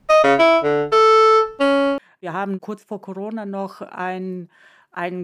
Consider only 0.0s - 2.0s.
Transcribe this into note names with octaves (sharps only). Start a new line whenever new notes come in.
D#5
C#3
E4
D3
A4
C#4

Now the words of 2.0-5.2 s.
Wir haben kurz vor Corona noch ein einen